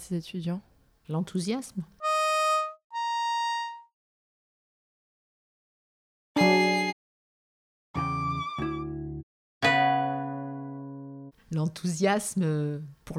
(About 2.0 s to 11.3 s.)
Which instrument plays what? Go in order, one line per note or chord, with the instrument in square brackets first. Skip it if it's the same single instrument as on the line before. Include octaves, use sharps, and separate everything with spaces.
[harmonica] D#5
A#5
[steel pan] F#3 D4 [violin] G#4 C7
[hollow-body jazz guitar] E2 C#3 G5 [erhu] D6
[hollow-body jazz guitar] D2 E4
[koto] C#3 B4 [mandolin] B3 E4 C#5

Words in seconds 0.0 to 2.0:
ces étudiants? L'enthousiasme.